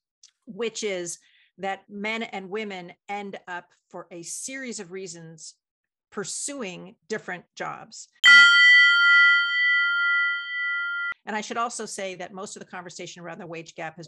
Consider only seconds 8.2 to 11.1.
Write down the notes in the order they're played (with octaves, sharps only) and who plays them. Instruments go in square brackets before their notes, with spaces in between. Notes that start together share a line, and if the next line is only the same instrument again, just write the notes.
[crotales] F6 B6 G7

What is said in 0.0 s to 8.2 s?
which is that men and women end up for a series of reasons pursuing different jobs.